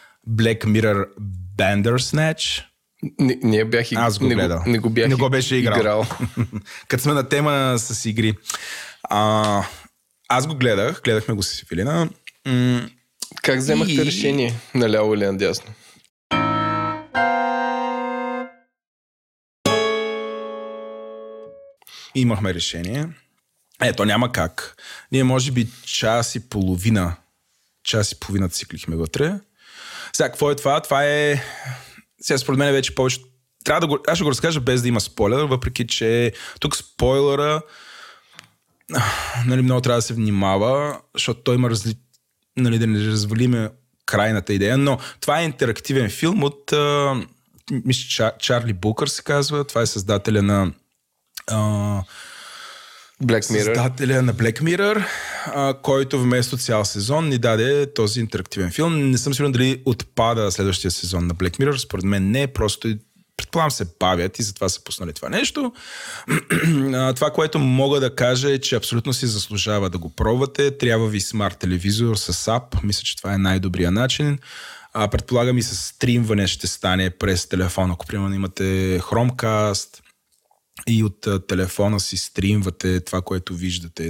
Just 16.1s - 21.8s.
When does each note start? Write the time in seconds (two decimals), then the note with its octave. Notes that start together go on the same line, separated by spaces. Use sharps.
16.31 A1 D#4 E6 D7 G7
17.15 B3 C5 F5 G5 A#5 G6
19.66 A3 C#4 G#4 C#5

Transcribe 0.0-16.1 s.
Black Mirror Bandersnatch. Не, не бях и, Аз го не, гледал. Го, не го бях Не го беше играл. играл. Като сме на тема с игри. А, аз го гледах, гледахме го с Филина. М- Как вземахте И- решение? Наляво или надясно?